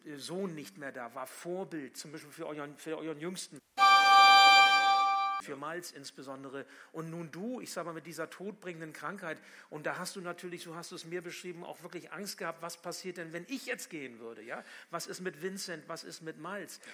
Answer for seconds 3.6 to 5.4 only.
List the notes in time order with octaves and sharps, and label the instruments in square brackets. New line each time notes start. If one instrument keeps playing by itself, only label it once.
[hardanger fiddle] G5 D6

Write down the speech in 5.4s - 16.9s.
für ja. Miles insbesondere. Und nun du, ich sage mal, mit dieser todbringenden Krankheit. Und da hast du natürlich, so hast du es mir beschrieben, auch wirklich Angst gehabt, was passiert denn, wenn ich jetzt gehen würde? Ja? Was ist mit Vincent, was ist mit Miles?